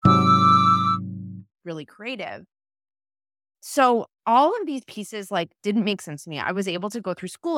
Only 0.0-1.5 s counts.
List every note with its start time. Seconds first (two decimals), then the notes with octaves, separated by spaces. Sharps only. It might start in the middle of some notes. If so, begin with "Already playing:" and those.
0.05 G#2 C3 F#3 D6 E6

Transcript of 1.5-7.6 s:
really creative. So all of these pieces like didn't make sense to me. I was able to go through school.